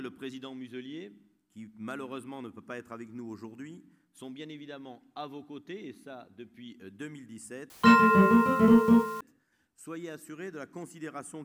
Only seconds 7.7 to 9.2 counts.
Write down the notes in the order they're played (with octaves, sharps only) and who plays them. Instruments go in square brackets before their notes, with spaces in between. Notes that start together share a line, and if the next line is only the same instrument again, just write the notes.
[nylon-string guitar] A#3 [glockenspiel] C6 F6 A#6 E7
[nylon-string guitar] A3
G3
A#3
C4
A3
A#3
A#3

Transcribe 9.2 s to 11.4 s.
Euh, Soyez assurés de la considération